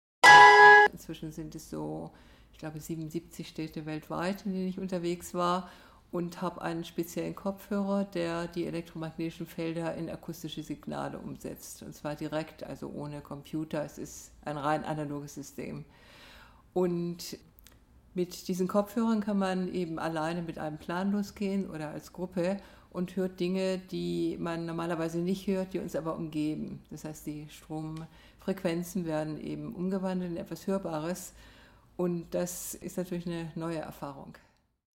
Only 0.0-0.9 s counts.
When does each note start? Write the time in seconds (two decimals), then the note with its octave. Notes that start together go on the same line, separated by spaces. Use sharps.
0.24 G#4 B5